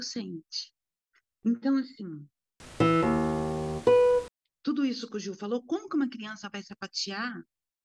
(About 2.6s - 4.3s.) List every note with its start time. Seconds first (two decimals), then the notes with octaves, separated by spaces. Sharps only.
2.80 E3
3.02 D#2
3.87 B4